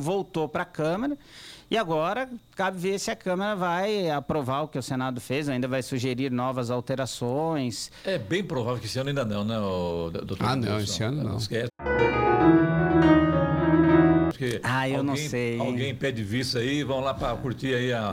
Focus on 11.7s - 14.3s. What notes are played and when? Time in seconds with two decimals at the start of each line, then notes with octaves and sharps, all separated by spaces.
11.79 C#2
11.86 B4
11.94 B2 A#4
12.10 B2 G#4
12.25 B2 F#4
12.40 E3 E4
12.56 E3
12.71 E2
12.79 F#4
12.87 E2 E4
13.02 E2 D#4
13.16 E2
13.32 D#3 C#4
13.48 D#3
13.57 E4
13.63 E2 D#4
13.73 E4
13.78 C#3
13.83 D#4
13.89 E4
13.94 E2 F#4
14.09 E3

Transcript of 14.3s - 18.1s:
porque ah, eu alguém, não sei. Alguém pede vista aí, vão lá para curtir aí a,